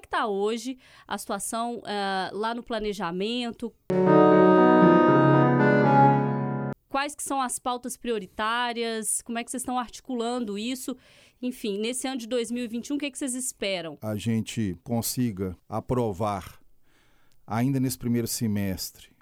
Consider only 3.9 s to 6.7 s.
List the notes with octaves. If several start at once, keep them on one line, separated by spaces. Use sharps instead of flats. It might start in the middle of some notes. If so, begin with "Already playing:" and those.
Already playing: D3 F#3
D3 D#4
F#3
B3
F3
C#3
B3
G#3 D4
C#3 C#4